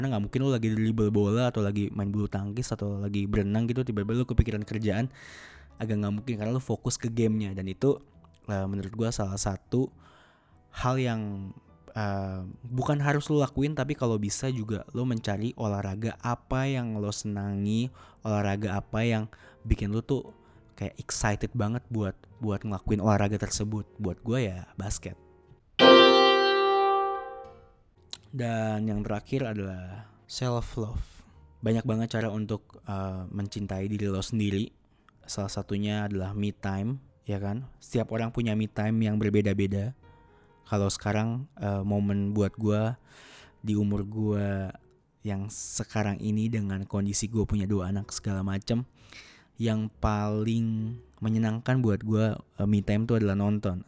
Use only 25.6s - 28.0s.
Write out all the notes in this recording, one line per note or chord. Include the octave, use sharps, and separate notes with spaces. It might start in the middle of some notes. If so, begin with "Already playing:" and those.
C4 F4 G4 A#4